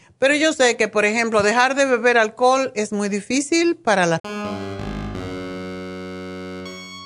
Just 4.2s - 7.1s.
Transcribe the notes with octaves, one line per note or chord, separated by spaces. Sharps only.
G#3
G2
G#1
F#2
C#6